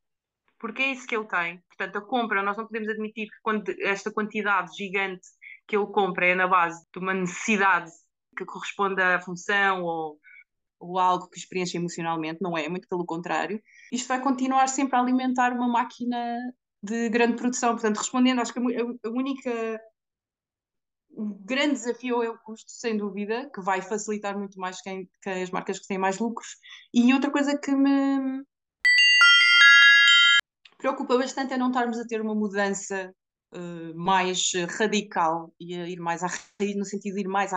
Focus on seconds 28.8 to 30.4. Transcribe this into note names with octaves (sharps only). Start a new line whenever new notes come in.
B6
F7
F6
C7
G#6
G#6
G7